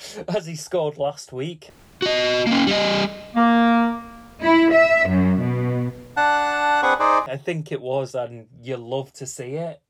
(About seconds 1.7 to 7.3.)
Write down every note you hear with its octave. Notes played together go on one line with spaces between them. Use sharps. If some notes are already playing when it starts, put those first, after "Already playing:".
F#4 D#5
A#3 C#4
G3 D#5
A#3
E4
E5
F#2
B2
D4 F#5 A5 F#6
C4 D4 G#4 B4 F#5 C#6
D#4 G#4 C5 D5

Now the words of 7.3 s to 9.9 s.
I think it was, and you love to see it.